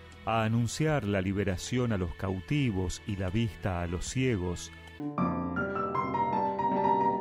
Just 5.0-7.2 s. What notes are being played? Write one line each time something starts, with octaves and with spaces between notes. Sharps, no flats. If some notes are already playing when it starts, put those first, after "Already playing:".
Already playing: D3
F2 D6
G3 F6
E6
G3 C6
A#5
G3 A5
A#5
G3
A5
A#5
A#5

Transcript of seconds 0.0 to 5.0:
a anunciar la liberación a los cautivos y la vista a los ciegos,